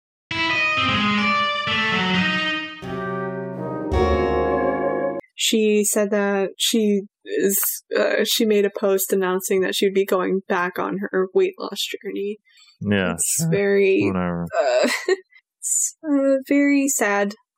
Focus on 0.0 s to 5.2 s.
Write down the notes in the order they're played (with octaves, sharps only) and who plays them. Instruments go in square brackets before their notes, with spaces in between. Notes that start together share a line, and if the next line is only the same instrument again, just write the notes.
[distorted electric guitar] E4
D#5
C4
G#3
D5
A3
F#3
D#4
[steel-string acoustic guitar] C3 F#3 [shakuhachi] G4
[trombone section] A#1 D#2 G3 [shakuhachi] D#4
[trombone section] G#1 C#4 F4 [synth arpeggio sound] D2 [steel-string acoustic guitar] C4 F#4 A#4 [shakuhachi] C#5